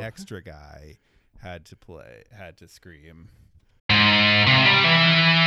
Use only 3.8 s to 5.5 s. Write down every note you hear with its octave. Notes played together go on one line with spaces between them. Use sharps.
G#2
C3
G3
E3